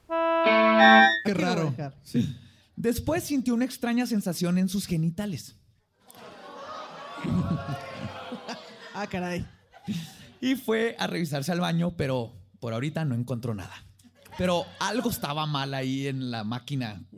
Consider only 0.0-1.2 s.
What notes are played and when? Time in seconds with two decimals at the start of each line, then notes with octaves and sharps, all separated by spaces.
0.11 E4
0.46 A3
0.80 G5 A6 A#6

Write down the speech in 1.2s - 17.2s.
qué aquí lo voy a raro. Después sintió una extraña sensación en sus genitales. Ah, caray. Y fue a revisarse al baño, pero por ahorita no encontró nada. Pero algo estaba mal ahí en la máquina.